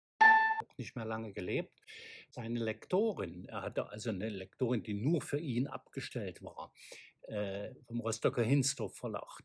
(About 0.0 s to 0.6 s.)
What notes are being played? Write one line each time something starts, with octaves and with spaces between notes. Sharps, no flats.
A5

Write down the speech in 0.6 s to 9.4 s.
auch nicht mehr lange gelebt. Seine Lektorin, er hatte also eine Lektorin, die nur für ihn abgestellt war, äh, vom Rostocker Hinsdorf Verlag.